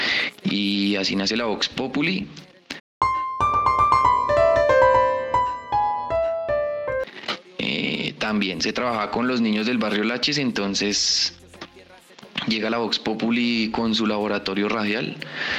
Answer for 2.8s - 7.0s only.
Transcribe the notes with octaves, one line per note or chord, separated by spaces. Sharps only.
C6
D6
D6
C6
D6
C6
B5
D5
E5
D5
C5
B5
B5
B5
G#5
E5
D5
C5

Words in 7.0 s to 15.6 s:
eh, también se trabaja con los niños del barrio Laches, entonces llega la Vox Populi con su laboratorio radial